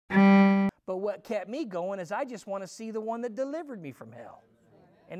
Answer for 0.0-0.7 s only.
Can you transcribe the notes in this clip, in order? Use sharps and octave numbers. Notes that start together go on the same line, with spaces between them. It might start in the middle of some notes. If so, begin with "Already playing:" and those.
G3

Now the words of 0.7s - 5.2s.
But what kept me going is I just want to see the one that delivered me from hell. And